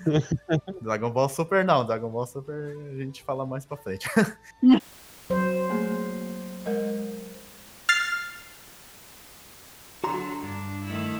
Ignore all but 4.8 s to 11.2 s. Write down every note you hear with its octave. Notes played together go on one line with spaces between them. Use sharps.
F#3 C5
A3 A#3 G#4
G#3 A#4 D#5
F6 A6 C7
D3 F#3 F#4 A#5 C6
G2 D4
D#3 A3 E4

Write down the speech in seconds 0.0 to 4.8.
Dragon Ball Super não, Dragon Ball Super a gente fala mais pra frente.